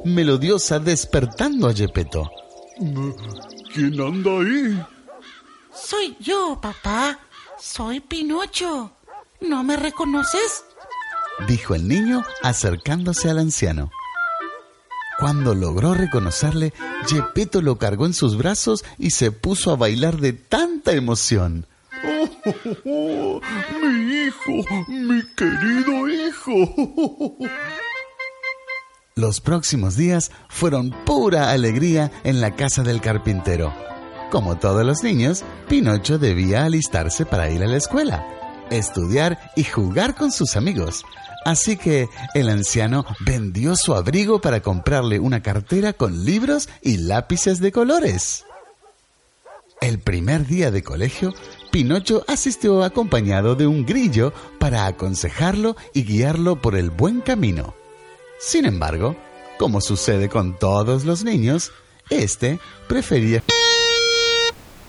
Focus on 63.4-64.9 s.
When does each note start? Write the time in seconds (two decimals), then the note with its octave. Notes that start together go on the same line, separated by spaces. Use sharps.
63.50 A#4